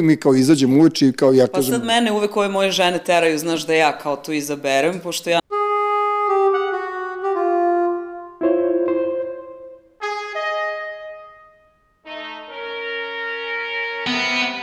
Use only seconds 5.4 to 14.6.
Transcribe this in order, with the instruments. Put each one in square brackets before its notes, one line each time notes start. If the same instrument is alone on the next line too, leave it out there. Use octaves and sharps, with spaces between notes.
[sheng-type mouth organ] G#4
G4
F#5
F#4
G4
F4
[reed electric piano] E4 F4 C5 C#5
C5
[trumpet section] G#4
D#5
[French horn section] A3 D#4
C#4 A#4
[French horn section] C3 [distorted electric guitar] B3